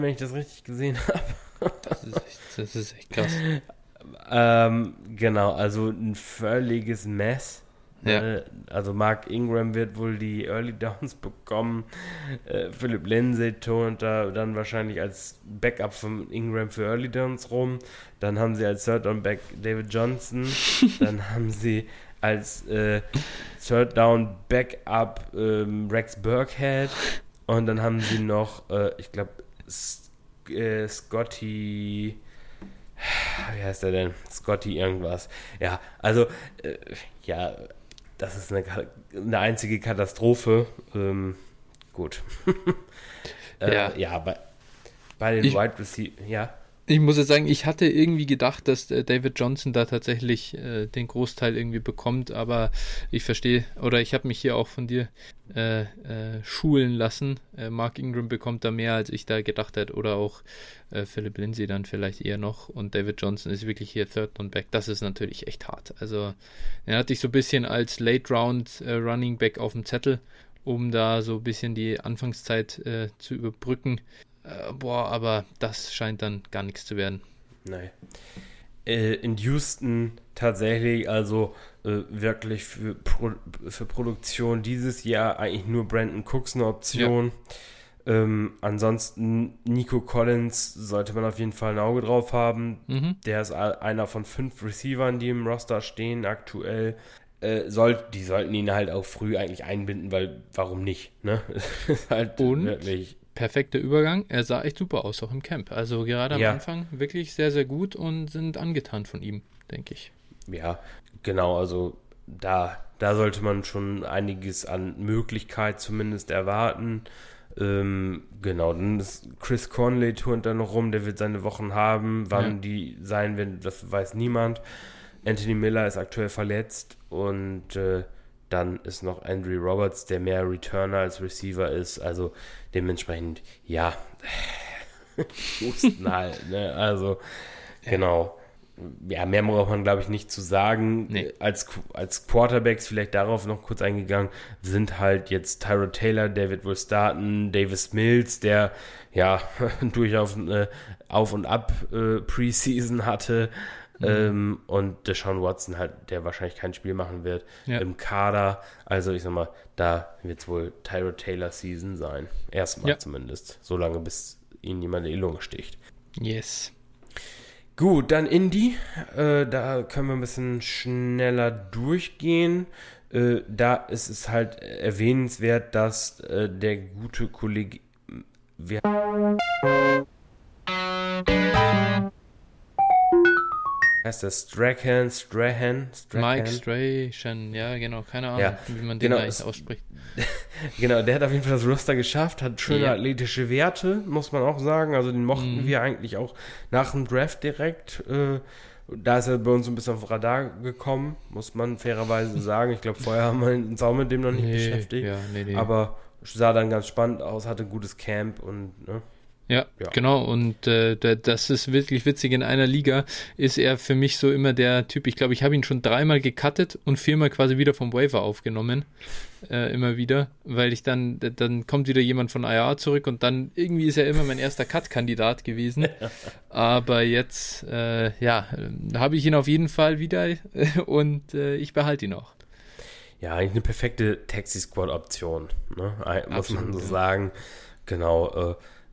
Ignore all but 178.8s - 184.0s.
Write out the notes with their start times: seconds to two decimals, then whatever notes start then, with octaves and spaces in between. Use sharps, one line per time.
178.85 G#3
179.39 F5
179.63 C#3 C5
180.68 F#3
181.28 F#3 G#3 D4 B4
181.54 A2 A#3 A4 D#5 G5 B5
181.73 G3
182.79 G5
182.90 F#5
183.12 F4
183.25 F#6
183.37 E6
183.52 D#6
183.66 C#6
183.82 A#6